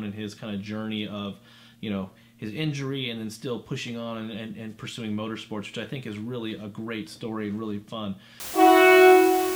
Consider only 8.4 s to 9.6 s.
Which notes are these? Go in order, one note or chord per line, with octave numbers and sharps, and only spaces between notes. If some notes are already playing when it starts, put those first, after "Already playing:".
E4 F#4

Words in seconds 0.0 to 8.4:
and his kind of journey of, you know, his injury and then still pushing on and, and, and pursuing motorsports, which I think is really a great story and really fun.